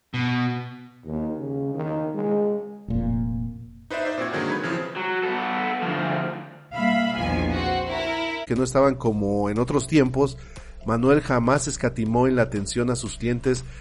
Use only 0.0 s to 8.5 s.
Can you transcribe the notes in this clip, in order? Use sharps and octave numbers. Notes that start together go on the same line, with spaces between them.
B2
D#2
C#3
D#3
G#3
F1 A#2
D#4 B4 C5 D5 E5
C5 D5 E5
A#2 C4 F#4 G#6
D3 D#3 F#3 G#3 A#3
B4 C#5 B5 G#6
C#3 E3 F3 C4 G#4
F#3
B3 A4
D2 F3
G3 A#3 E5 F5 B5
A#1 E2 D#3 F3 G#5
C4 F#4
E4 A#4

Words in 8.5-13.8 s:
que no estaban como en otros tiempos, Manuel jamás escatimó en la atención a sus clientes